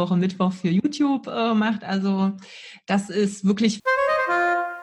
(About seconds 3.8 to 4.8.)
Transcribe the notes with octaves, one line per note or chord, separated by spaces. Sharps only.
C5
C#5
D#5
C5
F4